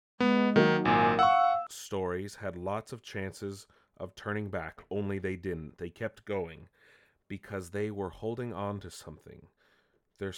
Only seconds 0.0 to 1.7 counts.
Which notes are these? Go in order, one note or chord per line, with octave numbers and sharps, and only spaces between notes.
G#3 B3
D#3 F#3 A#3 D#4
G#1 A#2 G#5
F5 F#5 C#6 E6